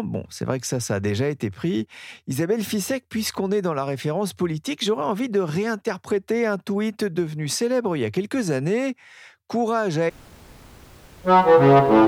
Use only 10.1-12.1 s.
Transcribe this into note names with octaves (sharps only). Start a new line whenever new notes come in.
F#3
E3
C#3
A2